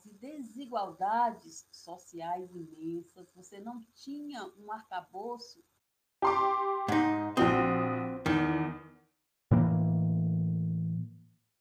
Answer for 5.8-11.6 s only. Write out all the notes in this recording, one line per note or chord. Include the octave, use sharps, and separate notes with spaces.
G4 C6 D6
G#2 D#4
A#1 C4 F#4 D#6
E2 D#3
A2 E3 A#3